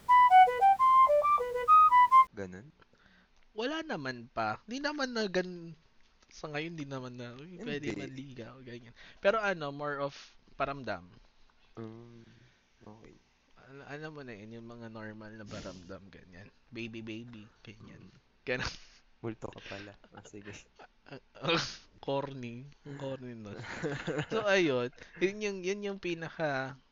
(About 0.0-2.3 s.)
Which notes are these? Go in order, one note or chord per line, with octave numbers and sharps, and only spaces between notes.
B5
F#5
B4
G5
C6
D5
D6
B4
B4
D#6
B5
C6